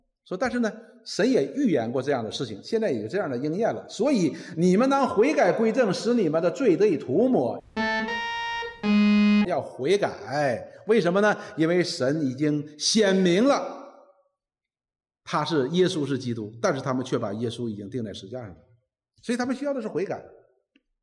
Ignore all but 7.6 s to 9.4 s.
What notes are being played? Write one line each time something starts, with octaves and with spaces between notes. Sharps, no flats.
A3
A#4
G#3